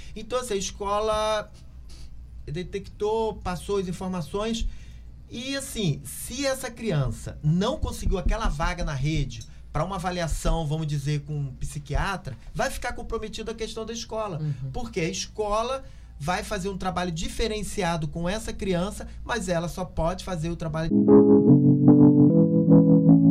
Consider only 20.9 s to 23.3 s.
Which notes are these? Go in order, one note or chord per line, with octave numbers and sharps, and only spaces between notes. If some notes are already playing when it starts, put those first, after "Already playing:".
Already playing: G#3 C#4 E4 G#4
G#3 C#4 E4 G#4
C#3 F#3 B3 D4 A4
C#3 F#3 B3 D4 A4
E3 G#3 C#4 E4 B4
E3 G#3 C#4 E4 B4
E3 A3 C#4